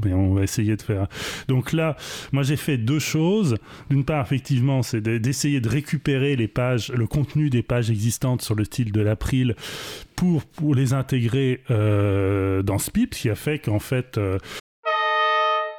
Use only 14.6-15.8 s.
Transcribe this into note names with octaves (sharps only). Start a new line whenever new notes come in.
A4 D#5